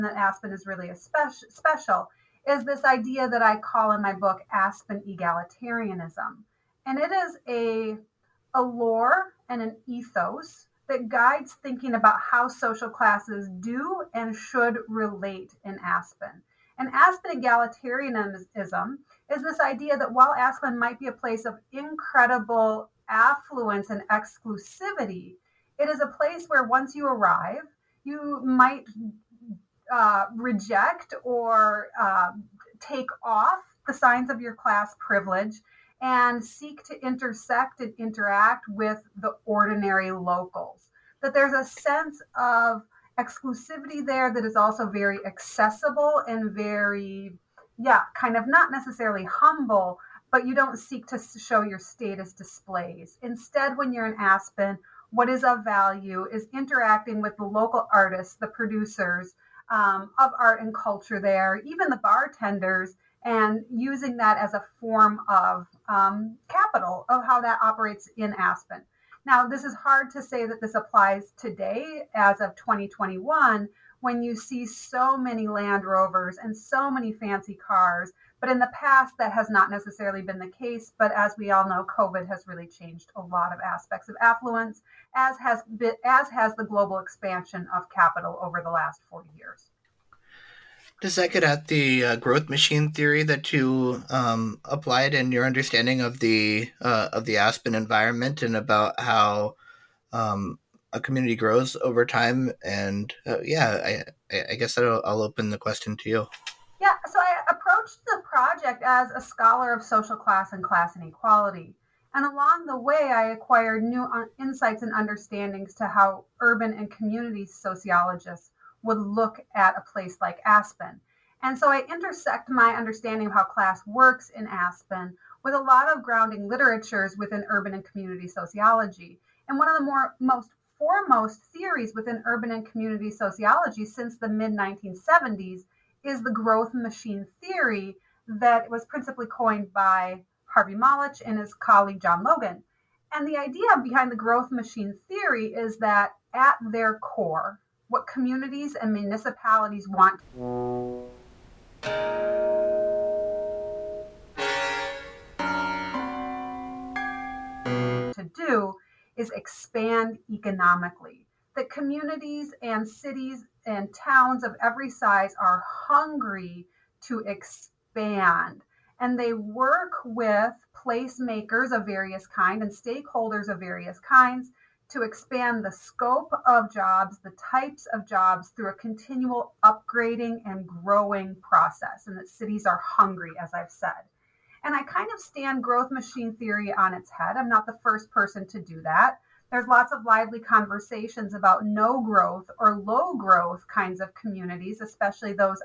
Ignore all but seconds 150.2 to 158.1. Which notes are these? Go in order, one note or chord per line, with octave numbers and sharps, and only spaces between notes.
B2
A#2 D#3 G#3
C#3 D4 G#4 A#4 C#5 G5
F#2 D4 A#5 F6
C4 F#4 D5 B5 C6
G5 D6 G#6 C7
C2 B2 B4